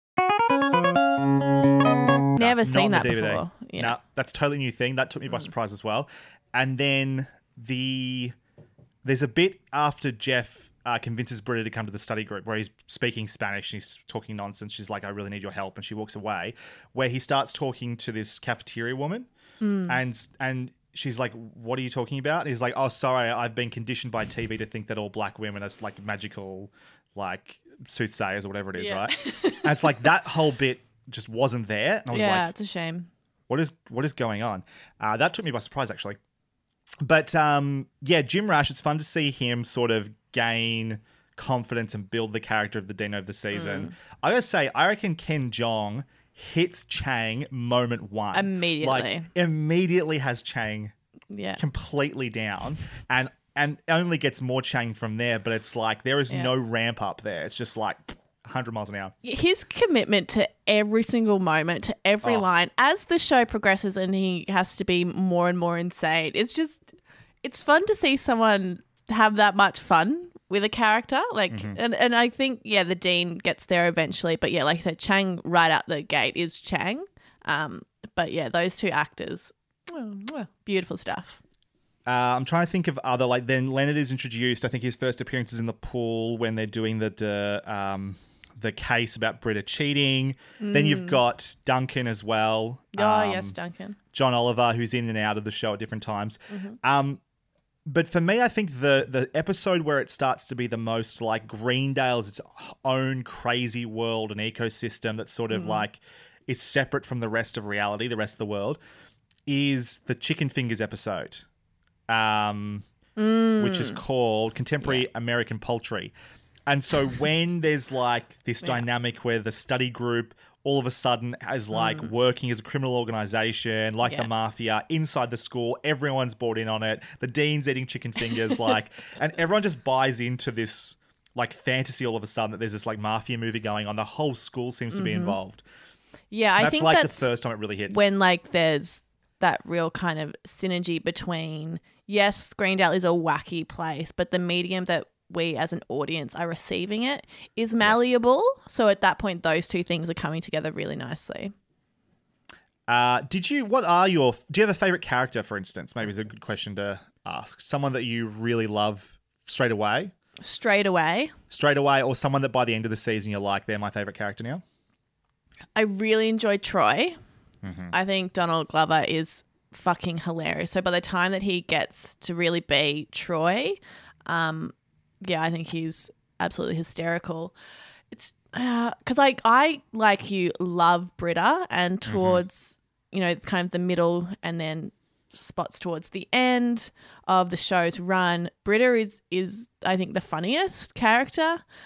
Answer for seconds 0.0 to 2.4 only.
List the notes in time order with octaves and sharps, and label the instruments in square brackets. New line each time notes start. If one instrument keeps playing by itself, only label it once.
[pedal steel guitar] F#4
G#4
A#4
C#4 B4
C#5
F3 B4
C#5
C#4 F5
C#3
C#4
C#3
C#5
B3 D#5
C#3 C#5